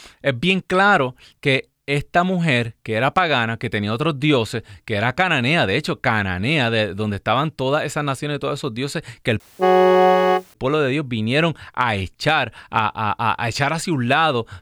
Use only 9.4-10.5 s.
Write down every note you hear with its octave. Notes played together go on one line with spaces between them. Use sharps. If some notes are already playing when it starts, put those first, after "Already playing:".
F#3 F#4 G#4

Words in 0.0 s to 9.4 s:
es bien claro que esta mujer, que era pagana, que tenía otros dioses, que era cananea, de hecho, cananea, de donde estaban todas esas naciones, todos esos dioses que el